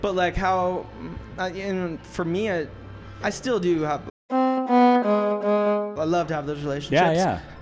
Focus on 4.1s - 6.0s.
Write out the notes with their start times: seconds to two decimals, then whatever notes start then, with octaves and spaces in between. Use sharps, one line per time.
4.31 C4
4.69 B3
5.05 G#3
5.43 G#3